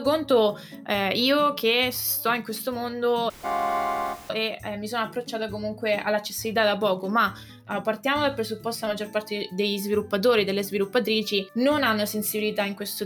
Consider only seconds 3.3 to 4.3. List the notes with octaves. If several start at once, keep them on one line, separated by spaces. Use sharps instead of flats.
G#3 C#4 F4 G4 F5 F#5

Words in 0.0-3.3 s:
conto eh, io che sto in questo mondo